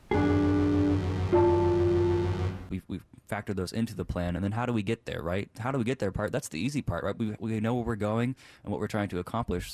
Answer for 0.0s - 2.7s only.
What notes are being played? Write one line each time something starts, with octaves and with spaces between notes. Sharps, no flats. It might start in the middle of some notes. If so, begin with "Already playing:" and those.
G#1 F#2 D4 G#4
F4 D5 A5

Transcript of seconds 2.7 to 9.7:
We've we've factored those into the plan and then how do we get there, right? How do we get there part? That's the easy part, right? We we know where we're going and what we're trying to accomplish.